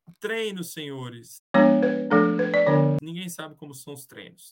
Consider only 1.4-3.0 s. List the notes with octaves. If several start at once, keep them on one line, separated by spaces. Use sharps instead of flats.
F3 G#3 B3 D4 C#5
B4
F3 A3 D4 A4
B4
D5
D3 F3 B3 D4 C#5